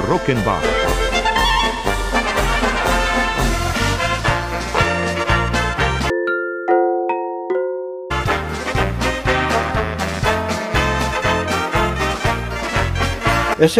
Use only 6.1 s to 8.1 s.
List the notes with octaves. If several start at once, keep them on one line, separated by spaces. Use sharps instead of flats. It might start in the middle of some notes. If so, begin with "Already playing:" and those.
Already playing: F4 A4 C5 A6
F6
F4 A4 C5 F#5
A#5
F#4 C5